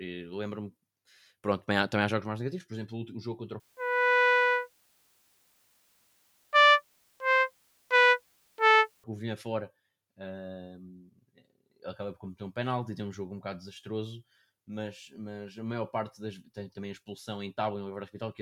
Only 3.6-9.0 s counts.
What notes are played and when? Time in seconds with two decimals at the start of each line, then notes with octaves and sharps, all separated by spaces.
3.79 B4
6.54 D5
7.23 C5
7.92 B4
8.61 A4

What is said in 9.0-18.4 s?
Covilhã fora. Uh, acaba por cometer um penalti, tem um jogo um bocado desastroso, mas, mas a maior parte das, tem também a expulsão em tábua no Hospital, que